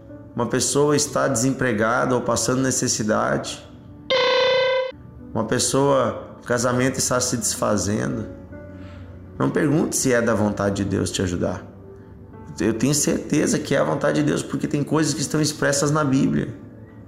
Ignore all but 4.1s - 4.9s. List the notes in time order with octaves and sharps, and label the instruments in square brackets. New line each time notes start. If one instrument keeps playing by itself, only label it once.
[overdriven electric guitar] B4 C5